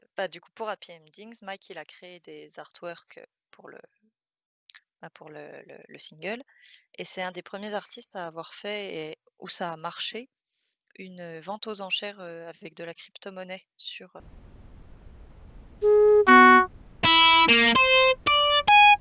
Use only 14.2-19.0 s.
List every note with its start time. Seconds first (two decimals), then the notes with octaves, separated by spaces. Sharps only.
15.82 G#4
16.27 B3 F#4
17.05 E4
17.48 A#3
17.76 C5
18.27 D5
18.68 G#5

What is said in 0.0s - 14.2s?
bah, du coup, pour Happy Endings, Mike, il a créé des artworks pour le, pour le, single. Et c'est un des premiers artistes à avoir fait et où ça a marché une vente aux enchères avec de la crypto-monnaie sur.